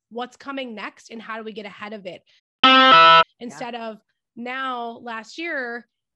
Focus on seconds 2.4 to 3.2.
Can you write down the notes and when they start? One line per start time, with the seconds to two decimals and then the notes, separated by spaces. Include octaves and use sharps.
2.64 C4
2.92 B4 E5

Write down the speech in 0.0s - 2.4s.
What's coming next, and how do we get ahead of it